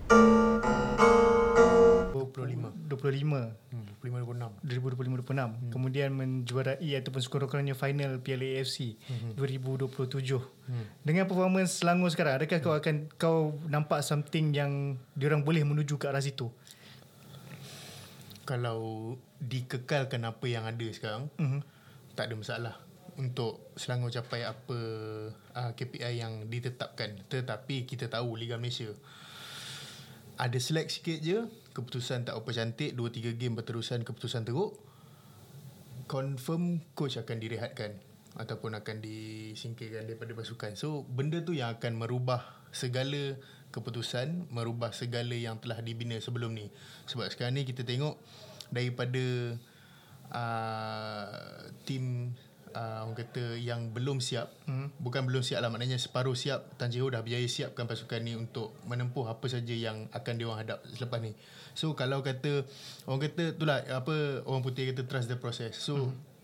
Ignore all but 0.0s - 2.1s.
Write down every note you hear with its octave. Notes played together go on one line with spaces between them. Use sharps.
D2 A2 A#4 D5
C#2 B2
D3 G#3 A#3 C#6
F#2 B2 A#3